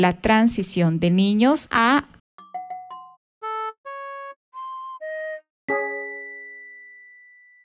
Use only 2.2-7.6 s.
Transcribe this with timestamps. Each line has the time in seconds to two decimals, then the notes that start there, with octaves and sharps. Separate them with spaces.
2.38 D6
2.54 F#5
2.70 F#5
2.91 C6
3.43 A4
3.86 C#5
4.54 C6
5.00 D#5
5.69 C#4 G#4 B6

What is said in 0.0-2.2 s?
la transición de niños a